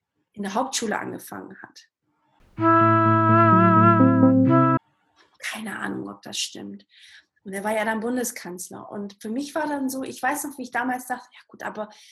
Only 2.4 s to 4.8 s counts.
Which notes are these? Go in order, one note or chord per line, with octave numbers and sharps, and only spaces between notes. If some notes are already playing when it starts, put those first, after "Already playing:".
A2 E4
A2
A2
A2
F#3
A2
C4
C4
C3 E4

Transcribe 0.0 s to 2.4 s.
in der Hauptschule angefangen hat.